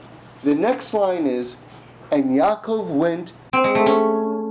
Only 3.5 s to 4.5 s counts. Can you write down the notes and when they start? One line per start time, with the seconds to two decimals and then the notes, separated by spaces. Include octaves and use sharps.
3.53 C4
3.64 G#3
3.75 A3
3.86 C#4